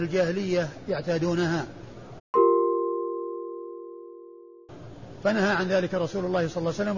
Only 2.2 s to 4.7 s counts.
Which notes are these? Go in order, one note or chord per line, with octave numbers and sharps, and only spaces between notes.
F4 G4 A#4 C6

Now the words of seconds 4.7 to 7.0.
فنهى عن ذلك رسول الله صلى الله عليه وسلم